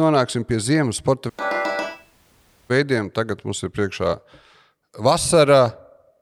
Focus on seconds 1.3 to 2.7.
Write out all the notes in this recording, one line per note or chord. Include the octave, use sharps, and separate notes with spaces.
C#4 D4 G4 B4 E5
F4
E4
E4